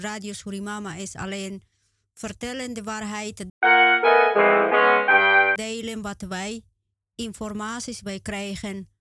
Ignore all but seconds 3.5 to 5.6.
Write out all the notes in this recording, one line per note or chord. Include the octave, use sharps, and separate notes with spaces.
A#3 F4 A#4 F#5
A3 B3 A4 A#4 D#5 G#5
A2 E3 F3 G#3 C4
G#3 B3 C#4
G2 G5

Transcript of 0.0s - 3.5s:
Radio Surimama is alleen vertellen de waarheid,